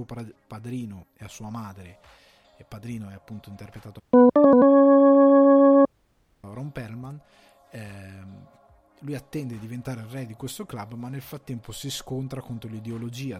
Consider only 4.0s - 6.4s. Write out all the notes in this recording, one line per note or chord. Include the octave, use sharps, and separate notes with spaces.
B3
D4
C#4
B3
C#4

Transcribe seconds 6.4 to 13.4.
da Ron Perlman eh, lui attende di diventare re di questo club, ma nel frattempo si scontra contro l'ideologia